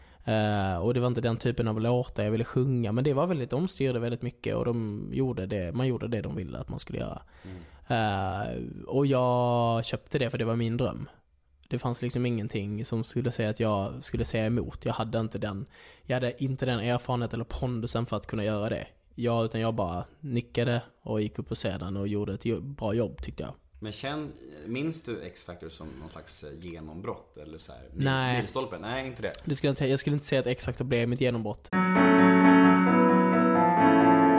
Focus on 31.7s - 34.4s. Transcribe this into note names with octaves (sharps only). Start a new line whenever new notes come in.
F#3
A3 C#4
F#3
A3 C#4
F#3
B3 E4
F#3
B3 E4
F3
A3 C#4 E4
F3
A3